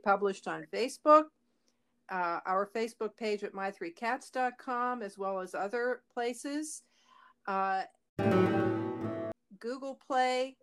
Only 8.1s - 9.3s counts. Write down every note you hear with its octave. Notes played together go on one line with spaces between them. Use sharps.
A2 E3 G3
F#3
G3
B2
A2 E3